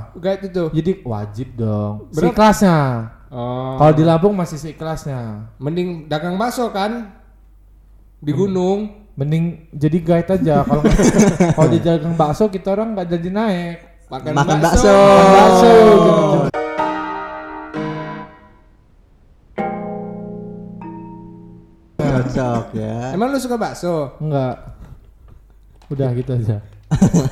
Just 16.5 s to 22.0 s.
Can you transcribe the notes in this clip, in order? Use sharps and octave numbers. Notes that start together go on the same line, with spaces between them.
D#4 A#4 D5 D#5 F#5
B1 D#4 G4 A5 A#5 D#6
C#2 D#3
A#2 F3 G#3 B4 G5
E4 A#5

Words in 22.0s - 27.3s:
Cocok ya. Emang lu suka bakso? Enggak. Udah gitu aja.